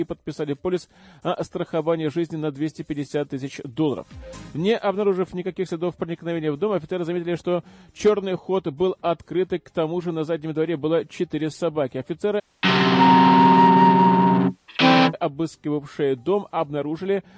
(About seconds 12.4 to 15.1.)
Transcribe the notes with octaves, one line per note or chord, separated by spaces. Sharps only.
F#2 C3
A#5
D3 E3 C4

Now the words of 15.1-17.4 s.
обыскивавшие дом, обнаружили